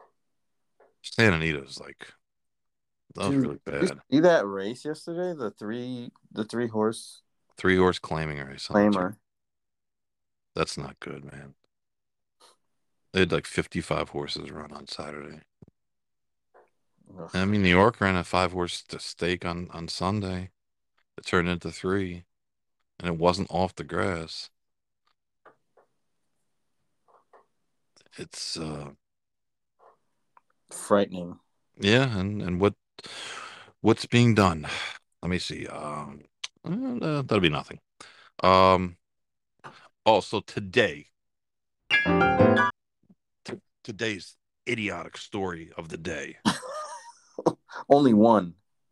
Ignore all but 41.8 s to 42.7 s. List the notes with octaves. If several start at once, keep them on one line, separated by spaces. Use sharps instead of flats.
G#6 C7 D7 E7 F7
F2 D4 G4
D#1 G5 F6
A2 B3 G4 C5
B5 D6 F#6 G#6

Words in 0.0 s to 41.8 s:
Santa Anita's like that was Dude, really Did you bad. see that race yesterday? The three the three horse Three horse claiming race. claimer. That's not good, man. They had like 55 horses run on Saturday. Ugh. I mean, New York ran a five horse stake on on Sunday. It turned into three, and it wasn't off the grass. It's uh Frightening. yeah, and and what what's being done? Let me see. Um, uh, that'll be nothing. Um, also today,